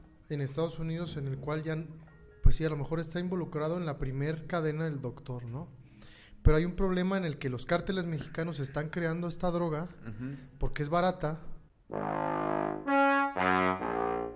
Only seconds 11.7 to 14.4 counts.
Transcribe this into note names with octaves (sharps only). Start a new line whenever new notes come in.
G#1
C#4
F#2
A#1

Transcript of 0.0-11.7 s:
en Estados Unidos en el cual ya, pues sí, a lo mejor está involucrado en la primer cadena del doctor, ¿no? Pero hay un problema en el que los cárteles mexicanos están creando esta droga porque es barata